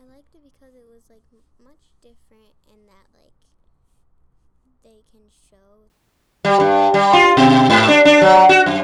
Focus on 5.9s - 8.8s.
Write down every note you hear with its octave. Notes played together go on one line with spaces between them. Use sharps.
G3
G2
G3
F4
B2
G#2
D4
D4
F#3
F#4
F#2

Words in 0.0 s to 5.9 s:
liked it because it was like m- much different in that like they can show